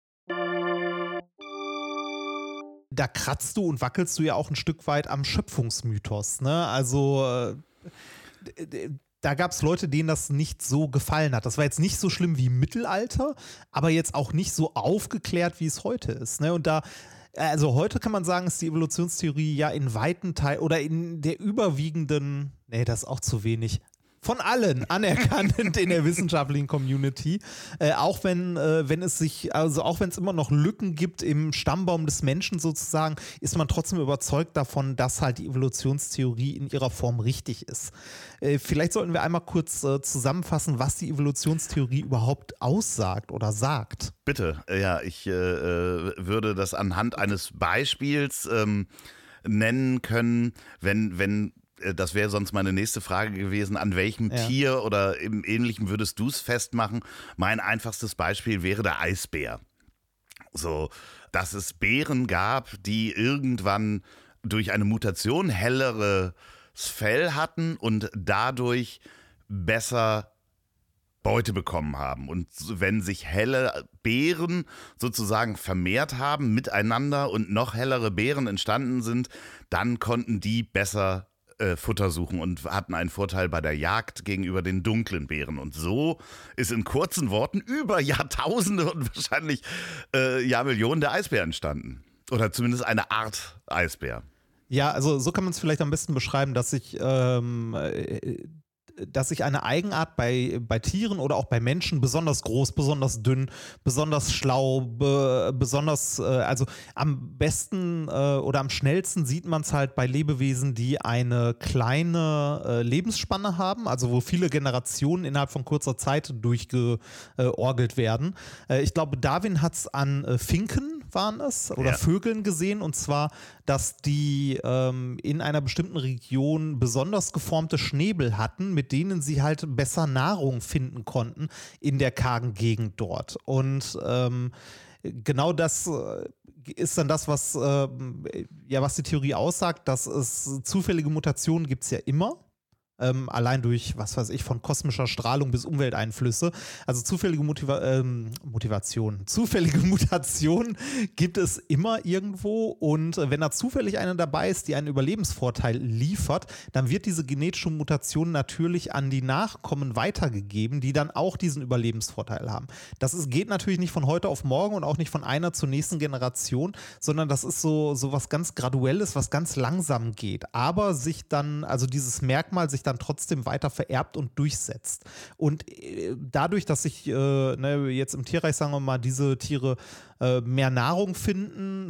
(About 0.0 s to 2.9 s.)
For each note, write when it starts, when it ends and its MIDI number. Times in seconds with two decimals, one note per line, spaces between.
0.30 1.19 53
0.30 1.19 65
0.30 1.19 74
1.41 2.78 62
1.41 2.78 67
1.41 2.61 86